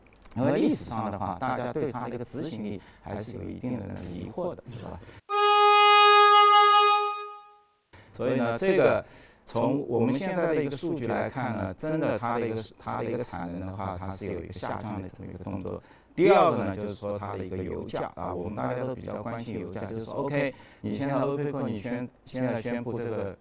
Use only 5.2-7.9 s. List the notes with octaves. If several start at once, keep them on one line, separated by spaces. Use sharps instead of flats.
G#4 D#6